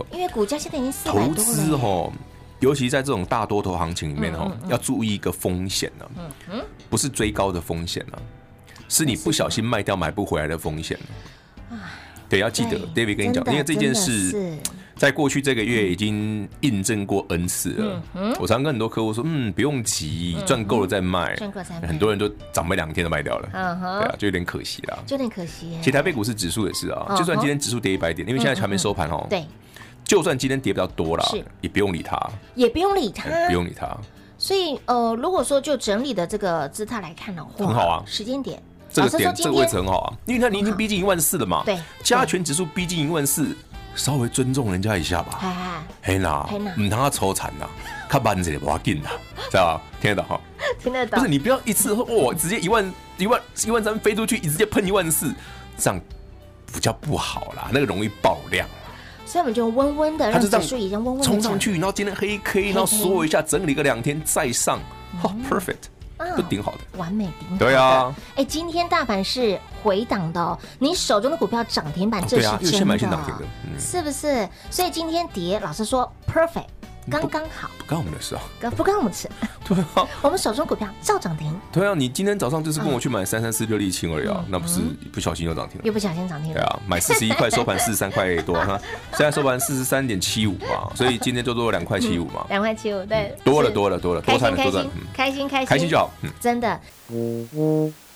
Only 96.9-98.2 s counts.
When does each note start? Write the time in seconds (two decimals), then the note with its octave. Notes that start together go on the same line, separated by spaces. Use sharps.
97.11 A#2
97.54 D#3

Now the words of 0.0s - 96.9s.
因为股价现在已经。投资哈。尤其在这种大多头行情里面哈，要注意一个风险呢，不是追高的风险呢，是你不小心卖掉买不回来的风险。对，要记得，David 跟你讲，因为这件事 在过去这个月已经印证过 N 次了。我常跟很多客户说，嗯，不用急，赚够了再卖。很多人都涨没两天就卖掉了，对啊，就有点可惜啦，就有点可惜。其实台北股市指数也是啊，就算今天指数跌一百点，因为现在还没收盘哦。对。就算今天跌比较多了，也不用理它，也不用理它，不用理它。所以，呃，如果说就整理的这个姿态来看的话，很好啊。时间点，这个点，这个位置很好啊。因为它你已经逼近一万四了嘛，对，加权指数逼近一万四，稍微尊重人家一下吧。嘿呐，嘿呐，唔通他抽惨呐，看板子也不要紧呐，知道吧？听得懂哈？听得懂。不是你不要一次说哇，直接一万一万一万三飞出去，直接喷一万四，这样比较不好啦，那个容易爆量。所以我们就温温的，让指数已经温温冲上去，然后今天黑 K， 然后缩一下，整理个两天再上，好， perfect，都顶好的，完美顶好。对啊，哎，今天大盘是回档的哦，你手中的股票涨停板，这是真的，是不是？所以今天跌，老实说，perfect，刚刚好。关我们的事啊，不关我们事。对啊， 我们手中股票照涨停。对啊，你今天早上就是跟我去买三三四六沥青而已啊，那不是不小心又涨停了？又不小心涨停了。对啊，买四十一块，收盘四十三块多，哈，现在收盘四十三点七五嘛，所以今天就多了两块七五嘛，两块七五，对，多了多了多了，多赚了多赚，开心开心开心就好，嗯，真的。